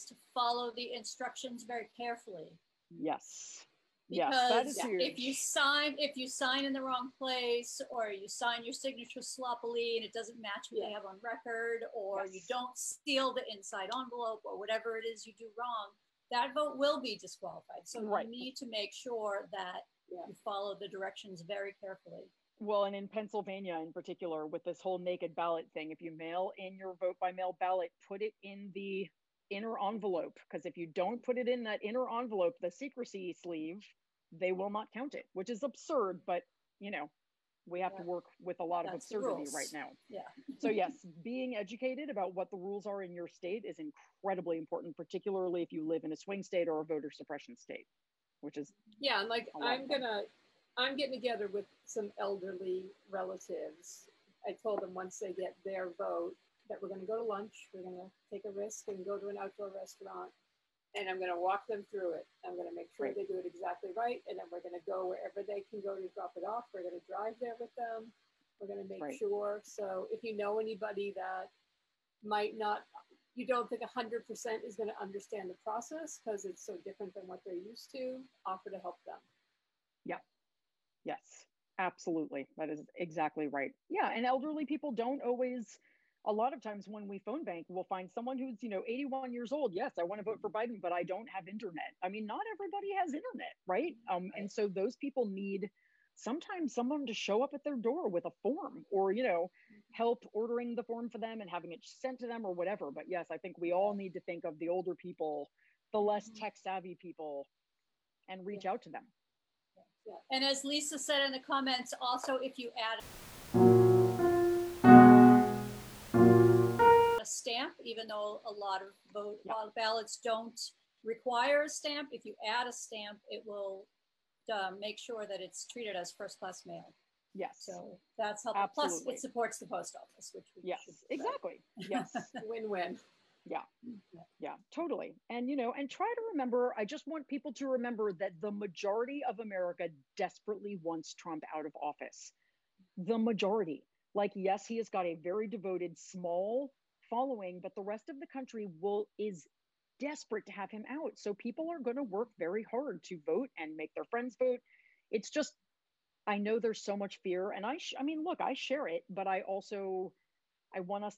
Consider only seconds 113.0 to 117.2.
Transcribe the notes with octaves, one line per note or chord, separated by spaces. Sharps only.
A#2 F#3
F4
B2 G#3 F#4
A#2 F#3 F4
A#4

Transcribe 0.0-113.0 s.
to follow the instructions very carefully. Yes. Because yes, that is huge. if you sign if you sign in the wrong place or you sign your signature sloppily and it doesn't match what yeah. they have on record or yes. you don't seal the inside envelope or whatever it is you do wrong, that vote will be disqualified. So right. you need to make sure that yeah. you follow the directions very carefully. Well, and in Pennsylvania in particular, with this whole naked ballot thing, if you mail in your vote by mail ballot, put it in the inner envelope because if you don't put it in that inner envelope, the secrecy sleeve, they will not count it, which is absurd. But you know, we have yeah. to work with a lot That's of absurdity right now. Yeah. so yes, being educated about what the rules are in your state is incredibly important, particularly if you live in a swing state or a voter suppression state, which is yeah. And like I'm gonna, I'm getting together with some elderly relatives. I told them once they get their vote that we're going to go to lunch. We're going to take a risk and go to an outdoor restaurant. And I'm going to walk them through it. I'm going to make sure they do it exactly right. And then we're going to go wherever they can go to drop it off. We're going to drive there with them. We're going to make right. sure. So if you know anybody that might not, you don't think 100% is going to understand the process because it's so different than what they're used to, offer to help them. Yeah. Yes, absolutely. That is exactly right. Yeah. And elderly people don't always a lot of times when we phone bank, we'll find someone who's, you know, 81 years old. Yes, I want to vote for Biden, but I don't have internet. I mean, not everybody has internet, right? Um, and so those people need sometimes someone to show up at their door with a form or, you know, help ordering the form for them and having it sent to them or whatever. But yes, I think we all need to think of the older people, the less mm-hmm. tech savvy people, and reach out to them. Yeah. And as Lisa said in the comments, also if you add